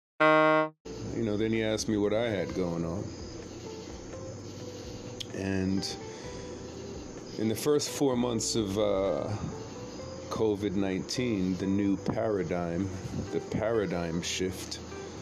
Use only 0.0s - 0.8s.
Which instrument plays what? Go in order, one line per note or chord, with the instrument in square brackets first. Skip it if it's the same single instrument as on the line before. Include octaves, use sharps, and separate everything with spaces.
[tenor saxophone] D#3